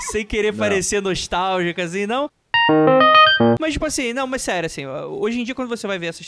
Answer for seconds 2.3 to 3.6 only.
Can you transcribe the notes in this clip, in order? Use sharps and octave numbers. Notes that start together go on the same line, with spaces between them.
A#5
D#3
C4
D#5
D#5
G6
A#2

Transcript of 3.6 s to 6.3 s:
Mas, tipo assim, não, mas sério, assim, hoje em dia, quando você vai ver essas